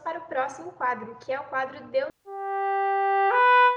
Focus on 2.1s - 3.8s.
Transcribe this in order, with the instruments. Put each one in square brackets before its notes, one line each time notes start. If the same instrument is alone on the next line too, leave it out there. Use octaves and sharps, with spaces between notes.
[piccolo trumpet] G4
B4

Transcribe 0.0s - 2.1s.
para o próximo quadro, que é o quadro Deu